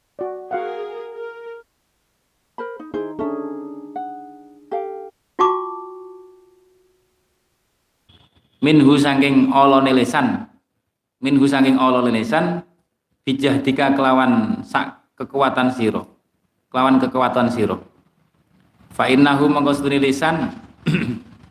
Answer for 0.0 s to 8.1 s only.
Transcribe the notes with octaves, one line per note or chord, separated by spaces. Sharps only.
F#4 D5
F#4 G#4 A#4 F5 F#5
A#4
A#4 C5 B5
D#4
D#4 E4 G#4 C5
C#4 D4 G#4 A4 E5
F#5
G4 A4 F5
F4 F#4 G5 A5 C#6 D6